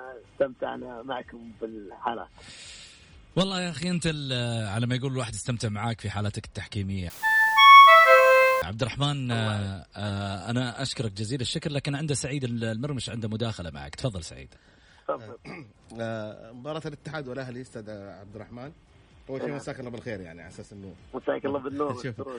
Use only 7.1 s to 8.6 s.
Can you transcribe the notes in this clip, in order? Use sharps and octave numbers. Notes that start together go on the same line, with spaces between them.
A5
C#6
E5
C5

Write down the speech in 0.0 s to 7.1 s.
استمتعنا معكم بالحالات. والله يا أخي أنت على ما يقول الواحد استمتع معاك في حالاتك التحكيمية.